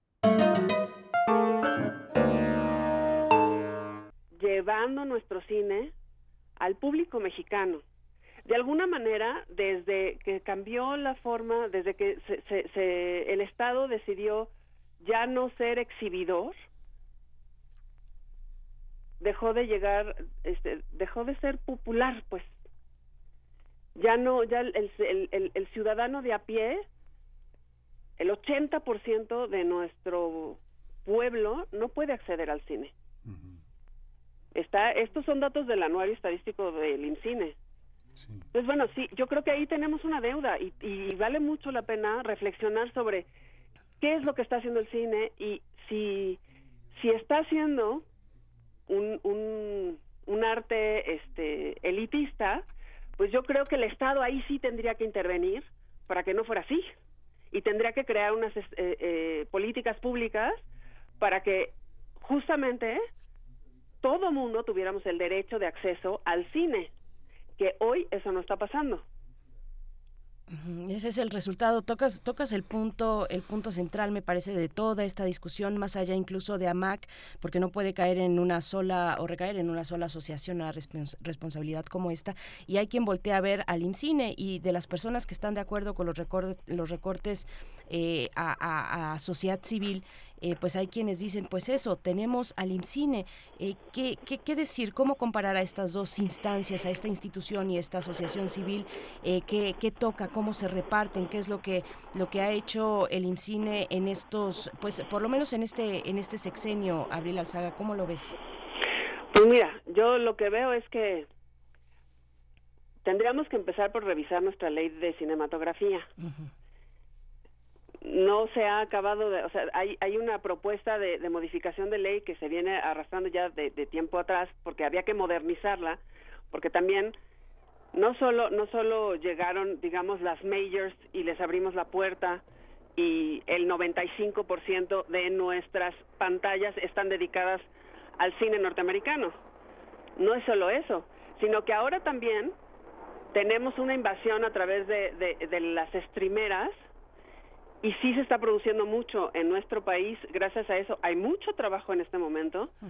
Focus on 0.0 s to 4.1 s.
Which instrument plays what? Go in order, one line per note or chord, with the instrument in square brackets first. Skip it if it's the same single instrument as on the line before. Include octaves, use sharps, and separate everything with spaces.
[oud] G3 A3 E4
D#4 F4 D#5
F3 F#4
B4 D#5
[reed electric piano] F5
[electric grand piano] A3 A5 C#6 [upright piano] G#4 A#4 D6
[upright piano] A4
[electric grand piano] D4 C#5 [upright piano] E6 F#6 G6
[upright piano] A2 C3 G#3
[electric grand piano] D2 A#3 [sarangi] D#4 [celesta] B4 C5 D5
[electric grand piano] G#2 [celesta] A4 [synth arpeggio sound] A5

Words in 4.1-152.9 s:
llevando nuestro cine al público mexicano. De alguna manera, desde que cambió la forma, desde que se, se, el Estado decidió ya no ser exhibidor, dejó de llegar, este, dejó de ser popular, pues. Ya no, ya el, el, el, ciudadano de a pie, el 80% de nuestro pueblo no puede acceder al cine. Está, estos son datos del anuario estadístico del INCINE. Pues bueno, sí, yo creo que ahí tenemos una deuda y, y vale mucho la pena reflexionar sobre qué es lo que está haciendo el cine y si, si está haciendo un, un, un arte este, elitista, pues yo creo que el Estado ahí sí tendría que intervenir para que no fuera así y tendría que crear unas eh, eh, políticas públicas para que justamente todo mundo tuviéramos el derecho de acceso al cine, que hoy eso no está pasando. Ese es el resultado. Tocas, tocas el punto, el punto central, me parece, de toda esta discusión, más allá incluso de AMAC, porque no puede caer en una sola o recaer en una sola asociación a responsabilidad como esta. Y hay quien voltea a ver al IMCINE y de las personas que están de acuerdo con los, recortes, los recortes eh, a, sociedad civil, eh, pues hay quienes dicen, pues eso, tenemos al IMCINE. Eh, ¿qué, qué, qué, decir? ¿Cómo comparar a estas dos instancias, a esta institución y esta asociación civil? ¿qué, ¿Qué toca? Cómo se reparten, qué es lo que lo que ha hecho el IMCINE en estos, pues por lo menos en este en este sexenio, Abril Alzaga, ¿cómo lo ves? Pues mira, yo lo que veo es que tendríamos que empezar por revisar nuestra ley de cinematografía. No se ha acabado de, o sea, hay, hay una propuesta de, modificación de ley que se viene arrastrando ya de tiempo atrás porque había que modernizarla, porque también no solo no solo llegaron digamos las majors y les abrimos la puerta y el 95% de nuestras pantallas están dedicadas al cine norteamericano. No es solo eso, sino que ahora también tenemos una invasión a través de, de, las streameras y sí se está produciendo mucho en nuestro país gracias a eso. Hay mucho trabajo en este momento,